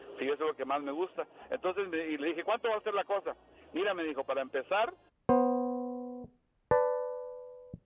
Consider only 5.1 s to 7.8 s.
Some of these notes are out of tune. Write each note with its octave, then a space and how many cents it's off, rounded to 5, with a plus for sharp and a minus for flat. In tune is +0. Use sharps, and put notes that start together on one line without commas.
B3 +0 C5 +20
B4 +15 D5 +0 A5 +0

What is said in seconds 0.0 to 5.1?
Sí, eso es lo que más me gusta. Entonces me- y le dije, ¿cuánto va a ser la cosa? Mira, me dijo, para empezar,